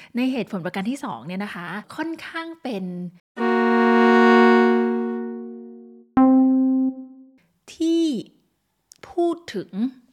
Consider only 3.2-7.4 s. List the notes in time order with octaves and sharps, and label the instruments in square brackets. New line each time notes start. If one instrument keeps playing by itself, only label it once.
[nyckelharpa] A#3 F#4
[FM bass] C4